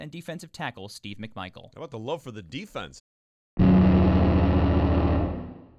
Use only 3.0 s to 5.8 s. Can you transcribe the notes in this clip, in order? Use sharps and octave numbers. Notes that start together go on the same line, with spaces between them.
D#1 F#2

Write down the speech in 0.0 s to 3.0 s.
and defensive tackle Steve McMichael. How about the love for the defense,